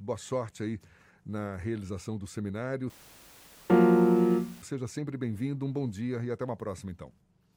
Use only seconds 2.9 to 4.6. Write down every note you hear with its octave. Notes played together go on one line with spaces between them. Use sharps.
F3 F#3 A#3